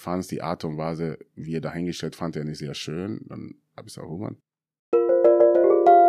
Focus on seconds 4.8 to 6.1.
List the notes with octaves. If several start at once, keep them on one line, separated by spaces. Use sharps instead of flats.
F4 A#4
C5
F4 A#4 D5
A#4 D5
F4 C5 D#5
G4
G#4
G4 F5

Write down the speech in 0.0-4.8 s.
fand die Art und Weise, wie er dahingestellt fand, er nicht sehr schön. Dann habe ich gesagt, Mann,